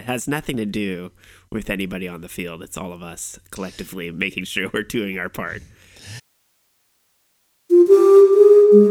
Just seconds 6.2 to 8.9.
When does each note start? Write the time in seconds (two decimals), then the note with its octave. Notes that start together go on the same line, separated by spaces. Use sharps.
7.70 F4
7.88 G4
8.34 G#4
8.72 G#3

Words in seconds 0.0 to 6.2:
It has nothing to do with anybody on the field. It's all of us collectively making sure we're doing our part.